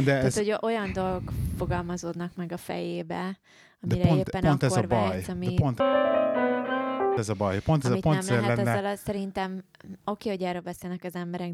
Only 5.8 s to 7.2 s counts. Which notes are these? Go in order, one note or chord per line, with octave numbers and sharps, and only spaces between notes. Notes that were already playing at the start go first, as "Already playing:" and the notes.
Already playing: C4 C#5
D5
E5
D#5
B3 B4
C4
G4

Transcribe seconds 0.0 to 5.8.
de Tehát, ez... hogy olyan dolgok fogalmazódnak meg a fejébe, amire de pont, éppen pont akkor ez a baj, vágysz, ami, de pont